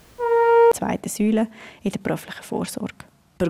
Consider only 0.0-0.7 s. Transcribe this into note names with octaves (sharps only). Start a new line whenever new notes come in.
A#4